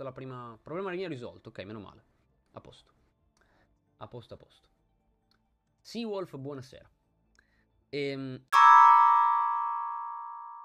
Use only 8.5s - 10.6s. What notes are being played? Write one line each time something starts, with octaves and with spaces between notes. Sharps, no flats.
A#5 B5 C#6 D6 E6 G#6